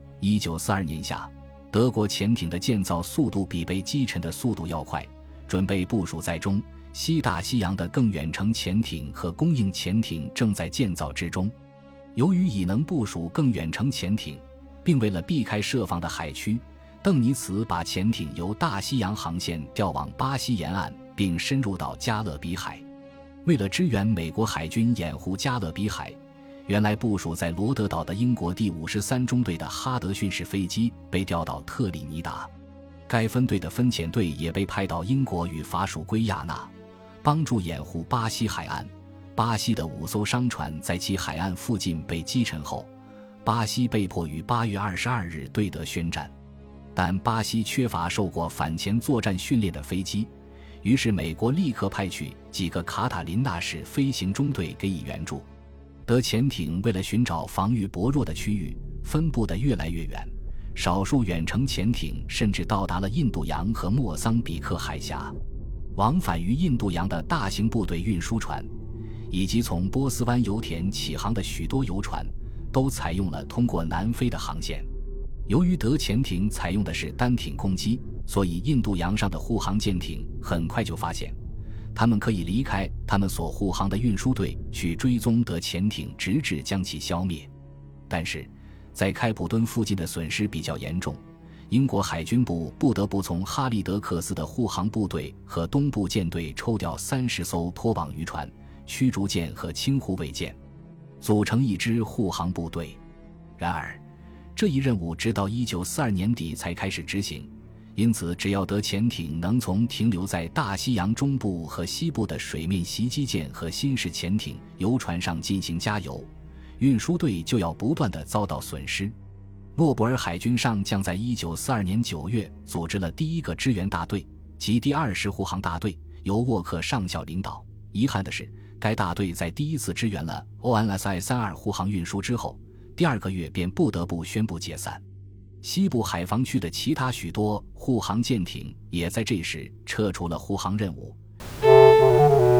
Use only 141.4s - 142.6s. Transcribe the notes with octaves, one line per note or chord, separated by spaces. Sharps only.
C3 A4
C3
B2
D3
C#3
B2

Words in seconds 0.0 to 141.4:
一九四二年夏，德国潜艇的建造速度比被击沉的速度要快，准备部署在中西大西洋的更远程潜艇和供应潜艇正在建造之中。由于已能部署更远程潜艇，并为了避开设防的海区，邓尼茨把潜艇由大西洋航线调往巴西沿岸，并深入到加勒比海。为了支援美国海军掩护加勒比海。原来部署在罗德岛的英国第五十三中队的哈德逊式飞机被调到特立尼达，该分队的分遣队也被派到英国与法属圭亚那，帮助掩护巴西海岸。巴西的五艘商船在其海岸附近被击沉后，巴西被迫于八月二十二日对德宣战，但巴西缺乏受过反潜作战训练的飞机，于是美国立刻派去几个卡塔琳娜式飞行中队给予援助。德潜艇为了寻找防御薄弱的区域，分布得越来越远。少数远程潜艇甚至到达了印度洋和莫桑比克海峡。往返于印度洋的大型部队运输船，以及从波斯湾油田起航的许多游船，都采用了通过南非的航线。由于德潜艇采用的是单艇攻击，所以印度洋上的护航舰艇很快就发现。他们可以离开他们所护航的运输队去追踪德潜艇，直至将其消灭。但是，在开普敦附近的损失比较严重，英国海军部不得不从哈利德克斯的护航部队和东部舰队抽调三十艘拖网渔船、驱逐舰和轻护卫舰，组成一支护航部队。然而，这一任务直到一九四二年底才开始执行。因此，只要德潜艇能从停留在大西洋中部和西部的水面袭击舰和新式潜艇、游船上进行加油，运输队就要不断的遭到损失。诺布尔海军上将在一九四二年九月组织了第一个支援大队，即第二十护航大队，由沃克上校领导。遗憾的是，该大队在第一次支援了 ONSI 三二护航运输之后，第二个月便不得不宣布解散。西部海防区的其他许多护航舰艇也在这时撤出了护航任务，